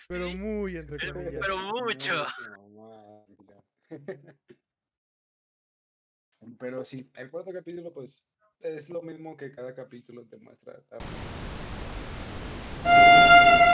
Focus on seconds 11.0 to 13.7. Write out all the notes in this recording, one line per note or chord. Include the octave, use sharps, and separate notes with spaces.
F5